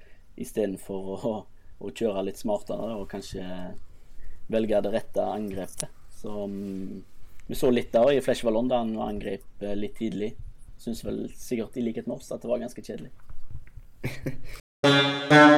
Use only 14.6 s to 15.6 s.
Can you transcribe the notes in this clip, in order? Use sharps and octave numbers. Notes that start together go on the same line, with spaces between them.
C#3
D3